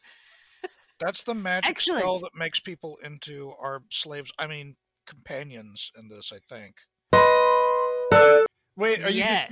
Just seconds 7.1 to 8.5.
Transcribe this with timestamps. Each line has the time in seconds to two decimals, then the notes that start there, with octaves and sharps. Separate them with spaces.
7.13 B4 D#5 B5 C6
8.12 A4 D5 E6 F#6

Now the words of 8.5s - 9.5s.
Wait, are you Yes.